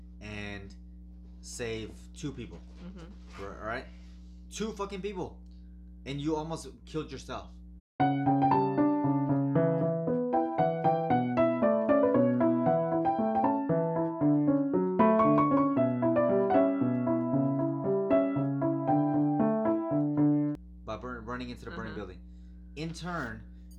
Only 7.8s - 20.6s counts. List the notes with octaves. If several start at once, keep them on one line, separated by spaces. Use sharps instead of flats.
C#3 F#5
C#3 G5
G5
G3 A5
D4
C#3
C#3
E3
E3
B3
E4 G5
E3 F#5
E3 G5
B2 F#5
E4 E5
A3 D5
C#4 D5
B4
B2 C#5
E4
E3 F#5
E4
G5
A3
G5
C#4 A5
E3
E4
D3
C#4
F#3
A3 B5
C#6
D3
C#6
C#4
C#6
B2 E5
E4
D5
G3
F#5
C#4 E5
B2
E4
C#3
E4
G3
C#4 E5
C#3
E4
D3 G5
D3
A3
E4
D3
D3